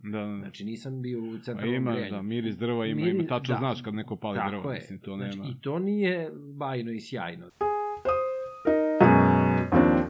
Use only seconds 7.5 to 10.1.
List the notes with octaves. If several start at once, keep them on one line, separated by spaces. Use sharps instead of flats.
G#4
C5 D#6
D#4 A#4
F#2 B2 G#3 G#4
D#2 F3 C4 D4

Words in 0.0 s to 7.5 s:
Da, da. Znači, nisam bio u centralnom ima, grejanju. da, miris drva ima, Miris- ima, tačno da. znaš kad neko pali Tako drva, je. mislim, to znači, nema. I to nije bajno i sjajno.